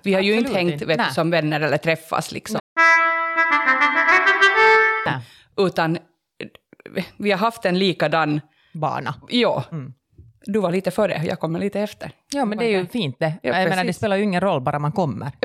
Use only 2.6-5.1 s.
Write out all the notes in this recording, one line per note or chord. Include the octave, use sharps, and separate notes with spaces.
E4
E4
D4
C4
D4
E4
E4
F#4
G4
G4
A4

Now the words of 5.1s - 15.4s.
Nej. Utan vi har haft en likadan, Bana. ja. Du var lite före, jag kommer lite efter. Ja, men det är ju fint det. Ja, jag menar, det spelar ju ingen roll bara man kommer.